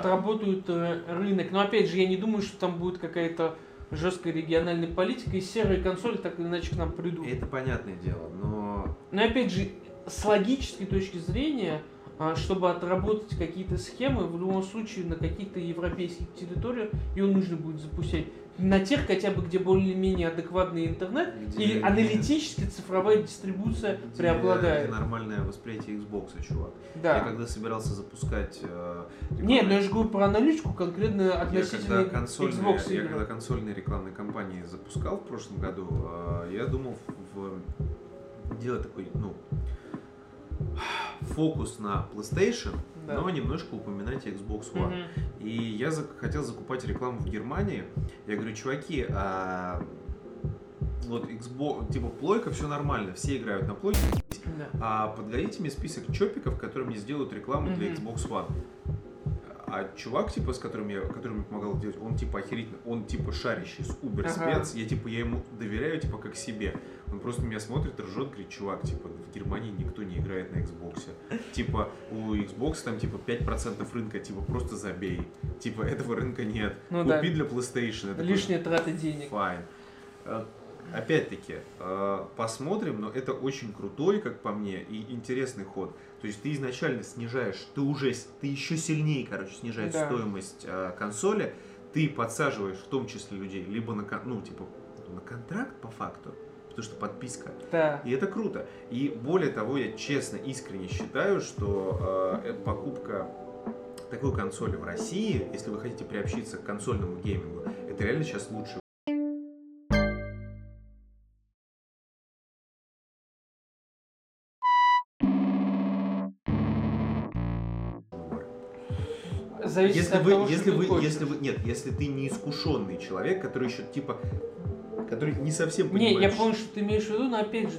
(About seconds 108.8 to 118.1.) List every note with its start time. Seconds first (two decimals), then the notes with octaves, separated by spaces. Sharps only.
109.07 D4
109.90 G#1 G#2 D5 G6 C7
114.64 B5
115.23 G3 C4 C#4
116.48 D2 G#2 A3
117.35 A#1